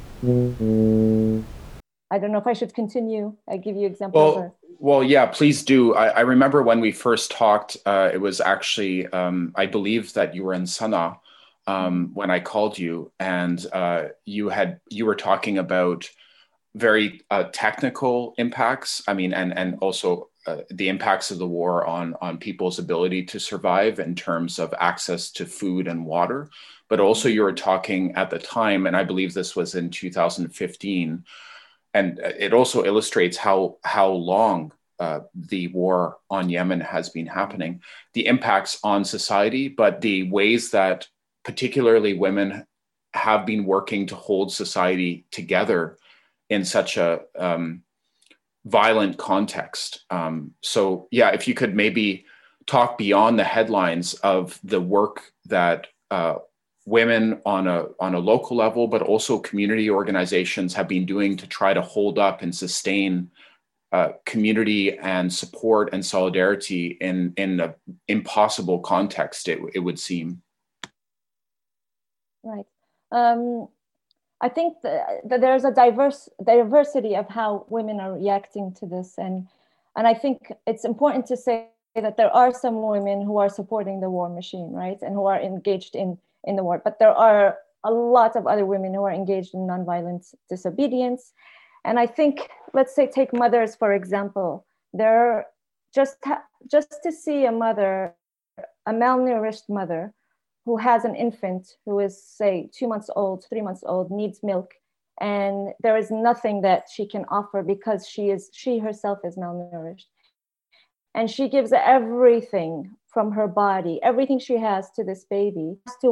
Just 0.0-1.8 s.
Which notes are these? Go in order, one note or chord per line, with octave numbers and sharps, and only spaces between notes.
B2
A2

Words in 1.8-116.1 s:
I don't know if I should continue. I give you examples. Well, or... well, yeah, please do. I, I remember when we first talked. Uh, it was actually, um, I believe that you were in Sana'a um, when I called you, and uh, you had you were talking about very uh, technical impacts. I mean, and and also uh, the impacts of the war on on people's ability to survive in terms of access to food and water. But also, you were talking at the time, and I believe this was in 2015, and it also illustrates how how long uh, the war on Yemen has been happening, the impacts on society, but the ways that particularly women have been working to hold society together in such a um, violent context. Um, so, yeah, if you could maybe talk beyond the headlines of the work that uh, women on a on a local level, but also community organizations have been doing to try to hold up and sustain uh, community and support and solidarity in in an impossible context. It it would seem. Right. Um, I think that, there's a diverse diversity of how women are reacting to this, and and I think it's important to say that there are some women who are supporting the war machine, right, and who are engaged in in the war. But there are a lot of other women who are engaged in nonviolent disobedience, and I think let's say take mothers for example. There, just just to see a mother, a malnourished mother, who has an infant who is, say, two months old, three months old, needs milk, and there is nothing that she can offer because she is she herself is malnourished, and she gives everything from her body, everything she has to this baby, has to